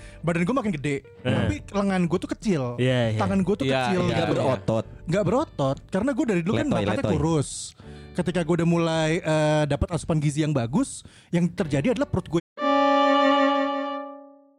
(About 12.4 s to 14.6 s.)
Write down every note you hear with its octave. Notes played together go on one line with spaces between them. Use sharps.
C#4 D5